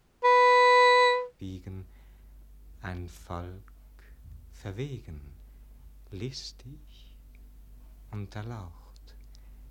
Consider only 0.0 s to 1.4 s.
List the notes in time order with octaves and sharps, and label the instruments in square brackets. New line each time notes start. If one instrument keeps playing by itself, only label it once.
[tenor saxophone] B4